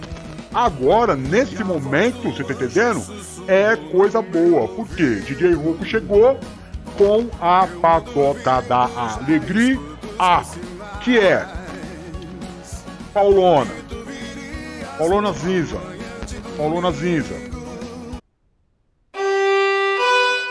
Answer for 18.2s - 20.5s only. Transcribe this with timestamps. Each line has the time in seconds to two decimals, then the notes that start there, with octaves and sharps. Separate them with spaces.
19.15 G4
19.98 B4